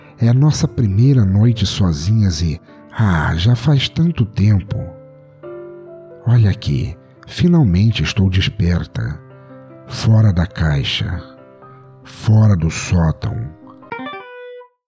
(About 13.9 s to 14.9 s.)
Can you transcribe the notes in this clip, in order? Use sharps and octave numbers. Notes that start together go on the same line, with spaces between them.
A#4
C4
D5
G4
B4